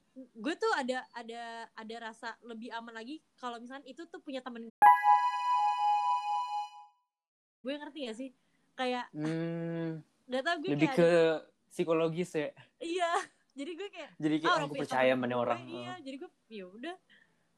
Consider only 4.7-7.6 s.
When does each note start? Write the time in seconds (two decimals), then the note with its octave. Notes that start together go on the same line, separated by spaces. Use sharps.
4.82 G#5 B5